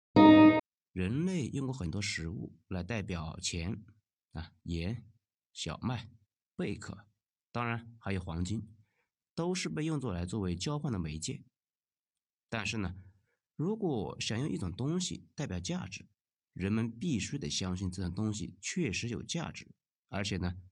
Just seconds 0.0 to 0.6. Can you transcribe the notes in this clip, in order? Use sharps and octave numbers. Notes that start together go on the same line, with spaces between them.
D#4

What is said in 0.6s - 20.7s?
人类用过很多食物来代表钱啊，盐、小麦、贝壳，当然还有黄金。都是被用作来作为交换的媒介，但是呢，如果想用一种东西代表价值，人们必须得相信这种东西确实有价值，而且呢，